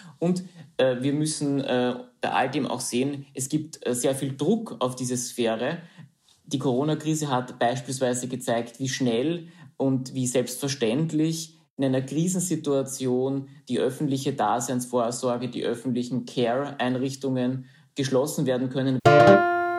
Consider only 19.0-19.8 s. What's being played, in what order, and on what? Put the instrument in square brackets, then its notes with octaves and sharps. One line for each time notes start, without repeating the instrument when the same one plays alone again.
[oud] D3 [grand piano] F4
[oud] D#3 [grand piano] F4
[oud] G3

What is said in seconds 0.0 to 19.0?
Und äh, wir müssen äh, bei all dem auch sehen, es gibt äh, sehr viel Druck auf diese Sphäre, Die Corona-Krise hat beispielsweise gezeigt, wie schnell und wie selbstverständlich in einer Krisensituation die öffentliche Daseinsvorsorge, die öffentlichen Care-Einrichtungen geschlossen werden können,